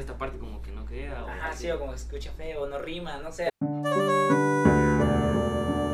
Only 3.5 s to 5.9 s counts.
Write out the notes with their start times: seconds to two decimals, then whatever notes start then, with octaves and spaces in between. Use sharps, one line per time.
3.61 D3
3.84 D5
3.91 C#5
3.95 G3 D5
4.07 C#5
4.30 D3 B4
4.65 D2
4.99 E1 D5
5.34 D2
5.68 D3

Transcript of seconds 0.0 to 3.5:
esta parte como que no queda. o Ajá, así. sí, o como se escucha feo, no rima, no sé.